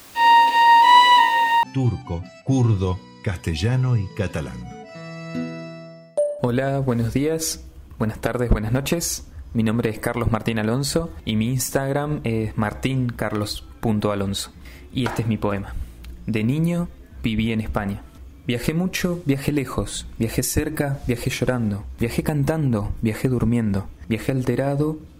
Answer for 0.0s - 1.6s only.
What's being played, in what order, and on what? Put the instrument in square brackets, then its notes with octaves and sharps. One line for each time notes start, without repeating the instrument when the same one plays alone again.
[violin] A#5
A#5
B5
A#5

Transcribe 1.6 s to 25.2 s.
turco, kurdo, castellano y catalán. Hola, buenos días, buenas tardes, buenas noches. Mi nombre es Carlos Martín Alonso y mi Instagram es martincarlos.alonso. Y este es mi poema. De niño viví en España. Viajé mucho, viajé lejos, viajé cerca, viajé llorando, viajé cantando, viajé durmiendo, viajé alterado